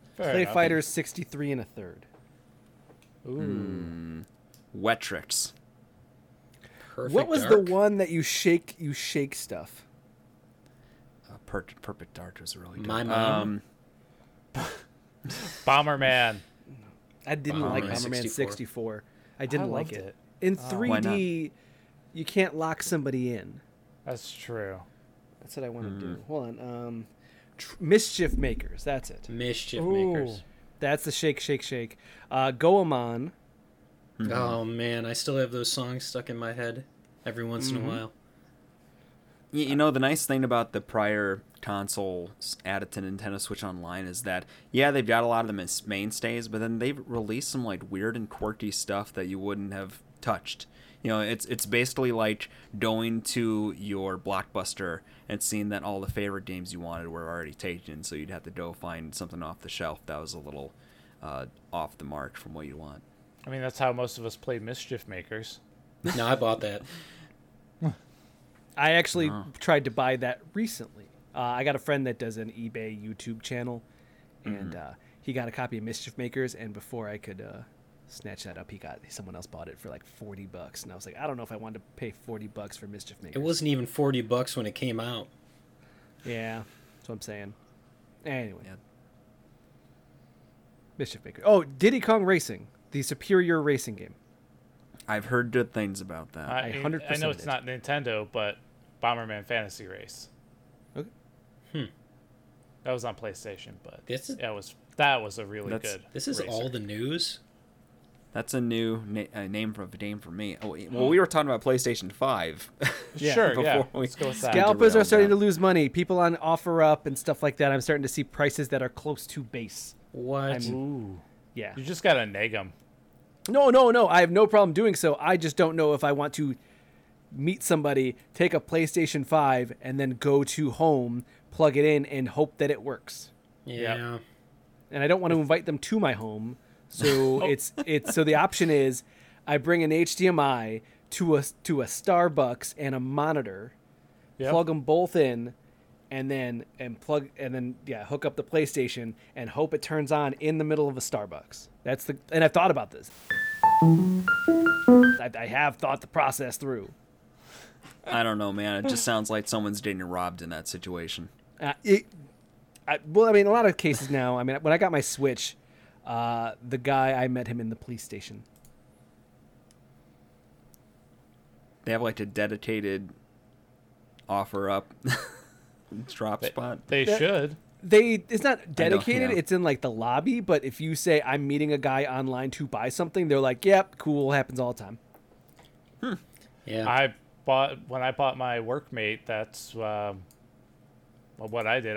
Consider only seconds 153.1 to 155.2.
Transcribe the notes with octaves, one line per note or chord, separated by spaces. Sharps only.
A6
A5
E3
F#3
F6
E4
F6
B3
G6